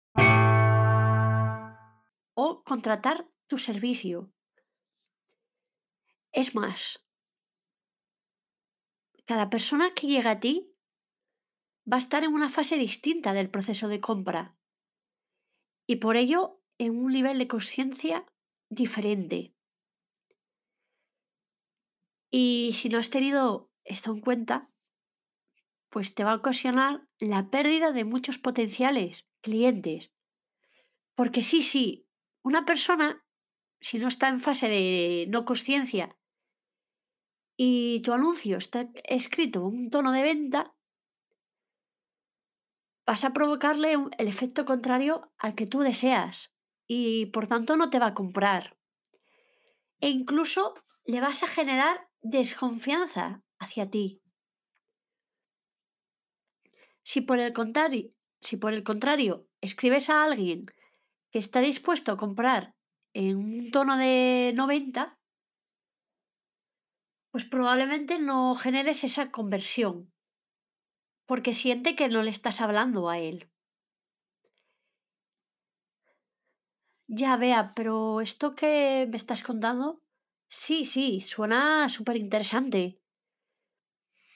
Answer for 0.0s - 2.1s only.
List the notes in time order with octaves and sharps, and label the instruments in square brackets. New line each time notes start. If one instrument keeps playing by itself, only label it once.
[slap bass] A2 [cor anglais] A3 [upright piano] G4 C#7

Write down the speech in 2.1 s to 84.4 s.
o contratar tu servicio. Es más, cada persona que llega a ti va a estar en una fase distinta del proceso de compra y por ello en un nivel de conciencia diferente. Y si no has tenido esto en cuenta, pues te va a ocasionar la pérdida de muchos potenciales clientes. Porque sí, sí, una persona, si no está en fase de no conciencia y tu anuncio está escrito en un tono de venta, vas a provocarle el efecto contrario al que tú deseas y por tanto no te va a comprar. E incluso le vas a generar desconfianza hacia ti. Si por el contrario, si por el contrario escribes a alguien que está dispuesto a comprar en un tono de 90, pues probablemente no generes esa conversión porque siente que no le estás hablando a él. Ya vea, pero esto que me estás contando, sí, sí, suena súper interesante.